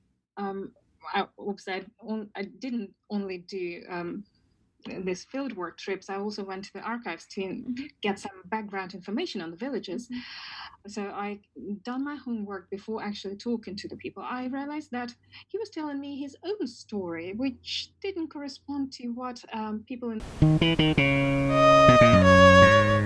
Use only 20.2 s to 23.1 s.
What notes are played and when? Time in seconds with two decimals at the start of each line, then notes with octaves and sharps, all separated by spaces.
20.42 D#3
20.61 E3
20.79 D#3
20.97 C#3
21.53 D#5
21.88 B2
22.01 A#2
22.13 F#2
22.25 C#5
22.62 G#2